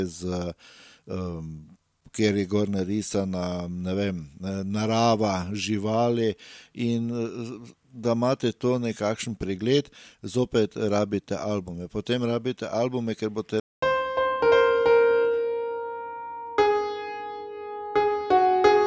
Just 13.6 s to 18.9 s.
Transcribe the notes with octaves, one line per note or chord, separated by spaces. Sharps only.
C5
C5
A#4
C5
A#4
G#4
G#4
F#4
G#4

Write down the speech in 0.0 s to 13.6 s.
z um, kjer je gor narisana, vem, narava, živali in da imate to nekakšen pregled, zopet rabite albume. Potem rabite albume, ker boste